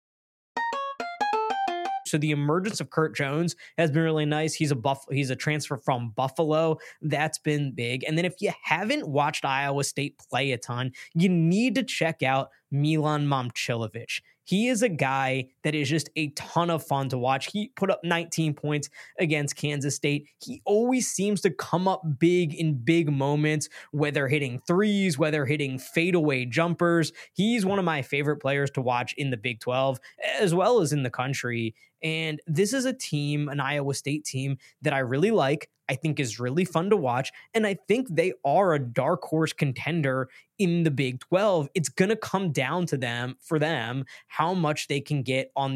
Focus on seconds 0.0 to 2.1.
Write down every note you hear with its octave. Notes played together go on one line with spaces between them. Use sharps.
A#5
C#5
F5
G#5
A4
G5
F4
G5